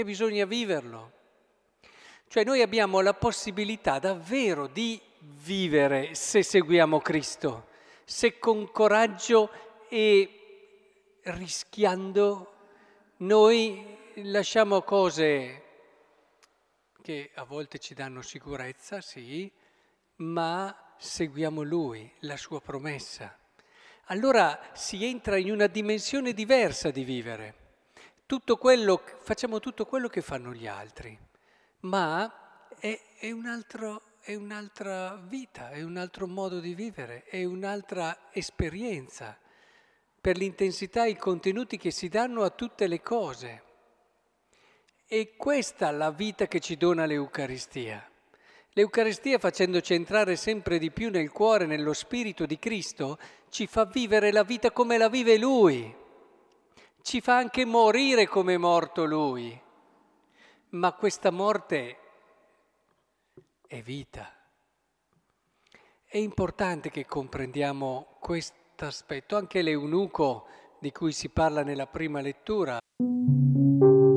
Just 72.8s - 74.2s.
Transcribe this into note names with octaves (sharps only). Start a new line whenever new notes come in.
B3
C#3
C#4
G4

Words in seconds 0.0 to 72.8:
bisogna viverlo. Cioè noi abbiamo la possibilità davvero di vivere se seguiamo Cristo, se con coraggio e rischiando noi lasciamo cose che a volte ci danno sicurezza, sì, ma seguiamo Lui, la sua promessa. Allora si entra in una dimensione diversa di vivere. Tutto quello, facciamo tutto quello che fanno gli altri, ma è, è, un altro, è un'altra vita, è un altro modo di vivere, è un'altra esperienza per l'intensità e i contenuti che si danno a tutte le cose. E questa è la vita che ci dona l'Eucaristia. L'Eucaristia, facendoci entrare sempre di più nel cuore, nello spirito di Cristo, ci fa vivere la vita come la vive Lui, ci fa anche morire come è morto Lui. Ma questa morte è vita. È importante che comprendiamo questo aspetto. Anche l'eunuco di cui si parla nella prima lettura,